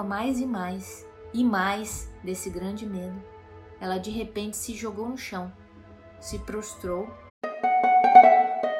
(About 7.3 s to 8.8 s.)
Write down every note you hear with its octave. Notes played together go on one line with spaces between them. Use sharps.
D#5
F#5
F#5
G5
F#5
E5
D#5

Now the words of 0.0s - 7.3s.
mais e mais e mais desse grande medo, ela de repente se jogou no chão, se prostrou,